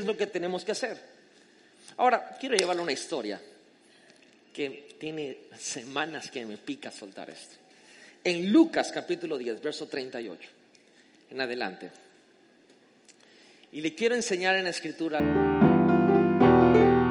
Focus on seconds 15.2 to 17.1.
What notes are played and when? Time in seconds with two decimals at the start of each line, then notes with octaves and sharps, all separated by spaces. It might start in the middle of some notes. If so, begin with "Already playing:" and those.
Already playing: E2 D3 A3
15.35 G4
15.61 G2 E3 B3 F4
15.88 F4
16.08 G4
16.14 F4
16.40 E2 B2 B3 G4
16.61 F4
16.74 A4
16.81 G4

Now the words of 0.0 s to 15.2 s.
es lo que tenemos que hacer. Ahora, quiero llevarle una historia que tiene semanas que me pica soltar esto. En Lucas capítulo 10, verso 38, en adelante. Y le quiero enseñar en la escritura